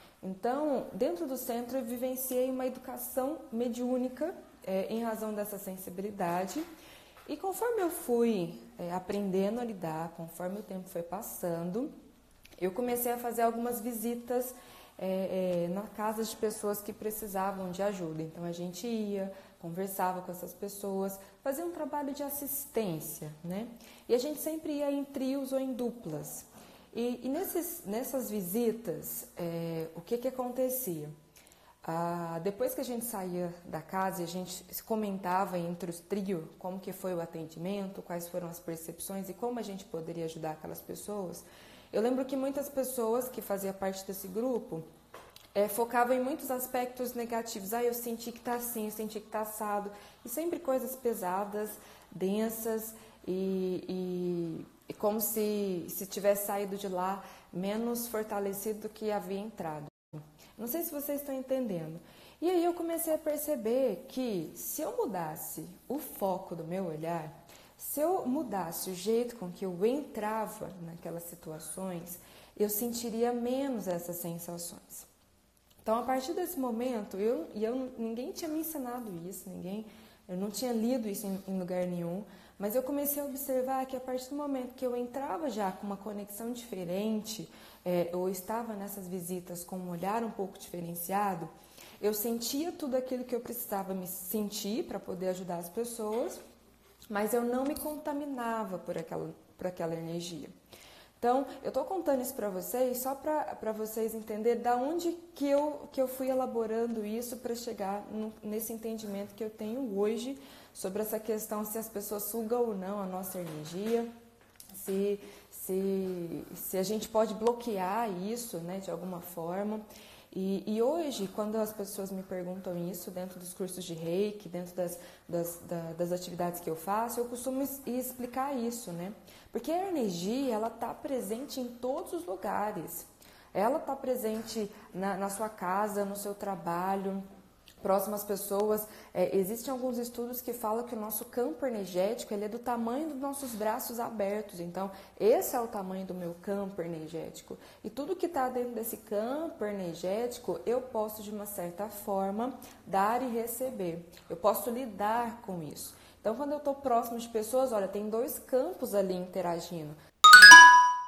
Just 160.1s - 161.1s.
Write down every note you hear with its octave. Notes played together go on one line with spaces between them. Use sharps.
D#6
F#6
G#6
B5